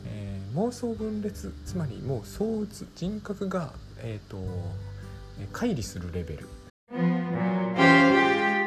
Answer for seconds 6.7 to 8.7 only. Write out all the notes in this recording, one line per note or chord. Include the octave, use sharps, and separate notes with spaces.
F3 B3
A#2 F#3
E3 C#4 F4 G4 C5 F5
G#3 F4 G4